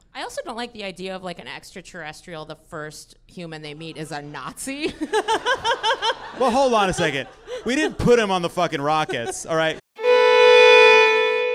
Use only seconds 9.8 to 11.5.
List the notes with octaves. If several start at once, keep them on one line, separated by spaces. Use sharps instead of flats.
A4 B4